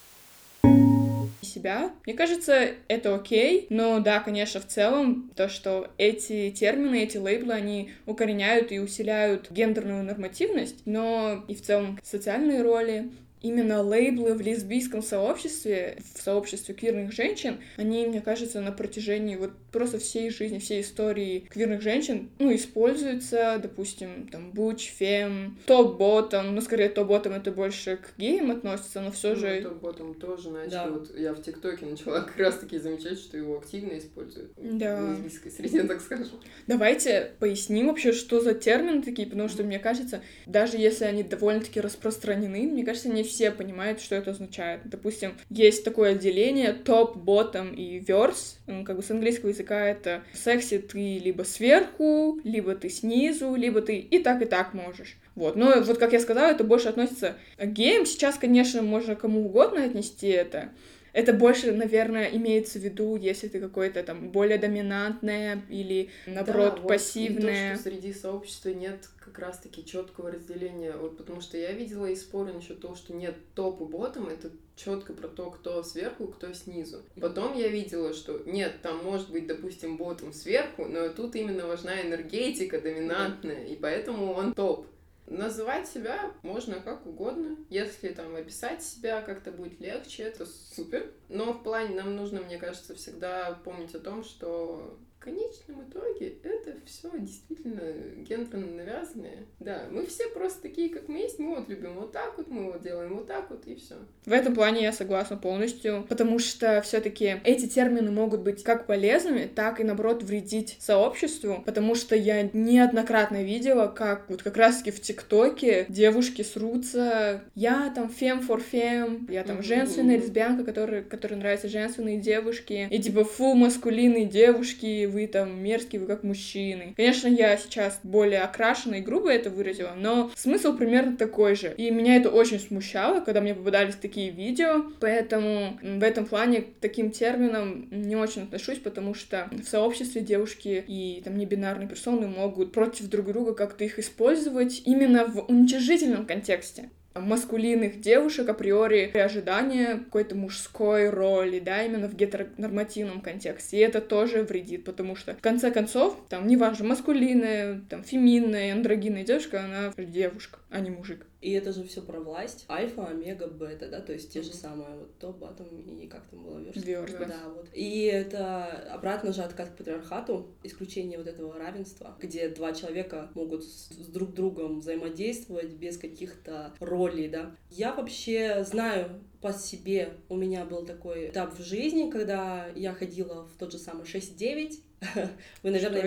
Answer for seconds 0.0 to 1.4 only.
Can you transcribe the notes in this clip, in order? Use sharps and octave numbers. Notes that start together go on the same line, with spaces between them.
A2 B3 C#4 G#4 A#5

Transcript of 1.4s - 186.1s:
себя, мне кажется, это окей, но да, конечно, в целом то, что эти термины, эти лейблы, они укореняют и усиляют гендерную нормативность, но и в целом социальные роли, именно лейблы в лесбийском сообществе, в сообществе квирных женщин, они, мне кажется, на протяжении вот просто всей жизни, всей истории квирных женщин, ну, используются, допустим, там, буч, фем, топ-ботом, ну, скорее, топ-ботом это больше к геям относится, но все ну, же... Топ-ботом тоже начали, да. вот я в ТикТоке начала как раз-таки замечать, что его активно используют да. в лесбийской среде, так скажем. Давайте поясним вообще, что за термины такие, потому что, мне кажется, даже если они довольно-таки распространены, мне кажется, не все все понимают, что это означает. Допустим, есть такое отделение топ, ботtom и верс. Как бы с английского языка это секси ты либо сверху, либо ты снизу, либо ты и так, и так можешь. Вот. Но вот, как я сказала, это больше относится к геям. Сейчас, конечно, можно кому угодно отнести это. Это больше, наверное, имеется в виду, если ты какой-то там более доминантное или, наоборот, да, пассивное. Вот, то, что среди сообщества нет как раз-таки четкого разделения. Вот потому что я видела и споры насчет того, что нет топ и ботом, это четко про то, кто сверху, кто снизу. Потом я видела, что нет, там может быть, допустим, ботом сверху, но тут именно важна энергетика доминантная, и поэтому он топ. Называть себя можно как угодно. Если там описать себя как-то будет легче, это супер. Но в плане нам нужно, мне кажется, всегда помнить о том, что конечном итоге это все действительно гендерно навязанное. Да, мы все просто такие, как мы есть, мы вот любим вот так вот, мы вот делаем вот так вот, и все. В этом плане я согласна полностью, потому что все-таки эти термины могут быть как полезными, так и наоборот вредить сообществу, потому что я неоднократно видела, как вот как раз-таки в ТикТоке девушки срутся, я там фем for фем, я там женственная лесбиянка, которая, которой нравятся женственные девушки, и типа фу, маскулинные девушки, вы там мерзкие, вы как мужчины. Конечно, я сейчас более окрашенно и грубо это выразила, но смысл примерно такой же. И меня это очень смущало, когда мне попадались такие видео, поэтому в этом плане к таким терминам не очень отношусь, потому что в сообществе девушки и там небинарные персоны могут против друг друга как-то их использовать именно в уничижительном контексте маскулинных девушек априори ожидания какой-то мужской роли, да, именно в гетеронормативном контексте. И это тоже вредит, потому что, в конце концов, там, неважно, маскулинная, там, феминная, андрогинная девушка, она девушка, а не мужик. И это же все про власть. Альфа, омега, бета, да, то есть те же самые вот топ, батом и как там было верст. Верст, да. вот. И это обратно же откат к патриархату, исключение вот этого равенства, где два человека могут с, с друг другом взаимодействовать без каких-то ролей, да. Я вообще знаю по себе, у меня был такой этап в жизни, когда я ходила в тот же самый 6-9, вы, наверное, Что